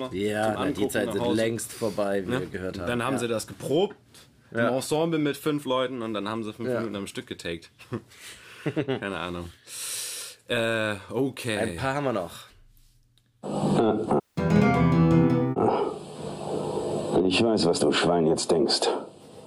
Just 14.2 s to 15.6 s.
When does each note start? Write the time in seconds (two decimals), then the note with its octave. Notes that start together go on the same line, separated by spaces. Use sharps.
14.37 E2 G3
14.50 G#3
14.56 C3
14.61 A#3
14.74 E2 B3
14.92 E3
15.11 C3
15.30 C3